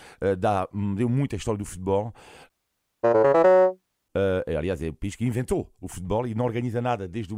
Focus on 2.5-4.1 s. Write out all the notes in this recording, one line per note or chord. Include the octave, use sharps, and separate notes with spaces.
A#2
A2
C#3
E3
F#3